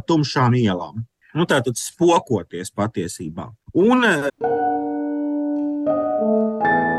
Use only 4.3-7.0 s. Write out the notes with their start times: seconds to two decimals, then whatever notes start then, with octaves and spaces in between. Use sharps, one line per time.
4.41 D4 A#4 F#5
5.86 D#5 F#5
6.19 A3
6.61 E2 G#5 A6